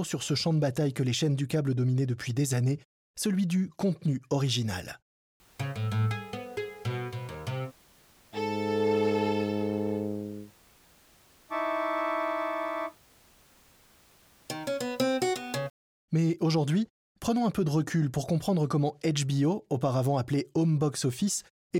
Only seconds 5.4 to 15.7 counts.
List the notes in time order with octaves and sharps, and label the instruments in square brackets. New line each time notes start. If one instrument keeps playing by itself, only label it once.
[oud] C#3
A2
A2
G#4
B3
G#4
B2
B2
D#2
C3
[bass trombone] G#2 [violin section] A4
[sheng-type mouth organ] D#4 E4 E5 A5 C#6 D6
[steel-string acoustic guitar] D#3
C#4
B3
C4
F#4
B3
C#3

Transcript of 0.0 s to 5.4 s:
sur ce champ de bataille que les chaînes du câble dominaient depuis des années, celui du contenu original.